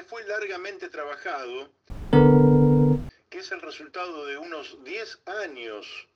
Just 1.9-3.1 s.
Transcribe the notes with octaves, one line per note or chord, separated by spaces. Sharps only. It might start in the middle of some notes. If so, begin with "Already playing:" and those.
D3 B3 A#4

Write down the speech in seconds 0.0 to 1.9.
fue largamente trabajado,